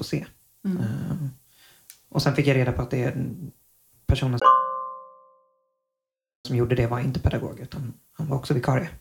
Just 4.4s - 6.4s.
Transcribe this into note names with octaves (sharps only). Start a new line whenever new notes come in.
C5 D5 C6 D6